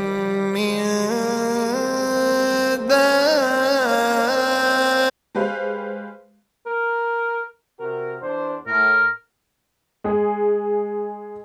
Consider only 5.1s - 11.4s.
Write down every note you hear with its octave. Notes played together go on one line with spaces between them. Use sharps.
G#3 G4 B4 C5 F5
A#4
C3 F#4 A#4
E2 D4 C5
A2 A#4
G#3 G#4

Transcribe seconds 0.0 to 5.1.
من دابة